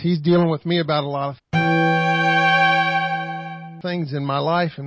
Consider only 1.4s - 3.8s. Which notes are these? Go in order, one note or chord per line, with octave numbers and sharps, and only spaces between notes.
E3 C#5 G5